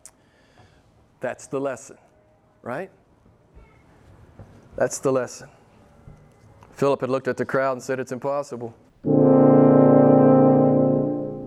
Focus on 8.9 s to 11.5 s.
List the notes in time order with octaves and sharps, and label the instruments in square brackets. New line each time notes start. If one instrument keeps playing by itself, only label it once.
[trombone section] A#2 D3 G#3 C4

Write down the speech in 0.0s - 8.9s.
That's the lesson, right? That's the lesson. Philip had looked at the crowd and said it's impossible.